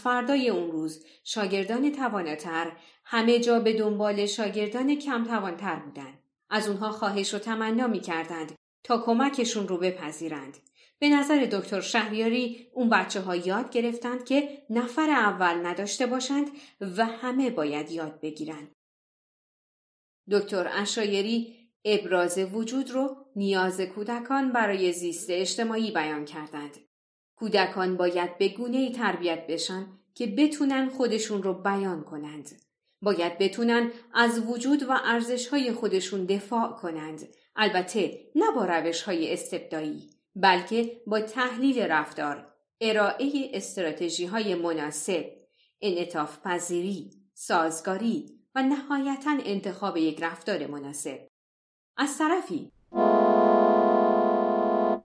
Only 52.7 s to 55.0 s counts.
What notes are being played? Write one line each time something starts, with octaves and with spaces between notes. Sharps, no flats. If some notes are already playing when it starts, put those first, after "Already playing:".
G#3 A3 B3 F4